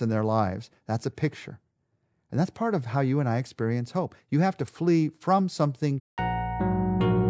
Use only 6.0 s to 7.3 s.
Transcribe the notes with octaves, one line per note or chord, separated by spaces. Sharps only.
A#1 F#5 A#5
G#2 F#3
A#1 F#4 A#4